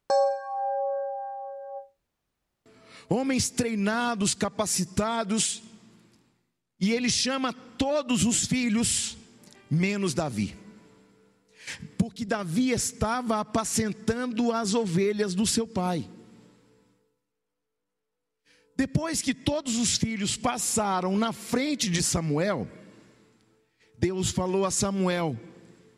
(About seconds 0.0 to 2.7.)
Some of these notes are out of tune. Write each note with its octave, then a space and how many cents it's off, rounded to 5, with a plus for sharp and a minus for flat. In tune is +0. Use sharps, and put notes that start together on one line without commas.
C#5 +0 G5 +25